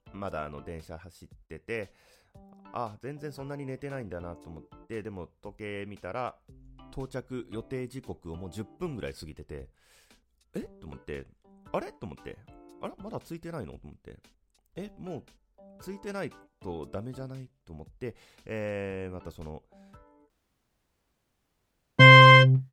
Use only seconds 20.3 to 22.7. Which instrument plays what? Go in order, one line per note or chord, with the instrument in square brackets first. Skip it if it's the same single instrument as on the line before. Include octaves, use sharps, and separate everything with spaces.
[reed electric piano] C3 [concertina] C5 C6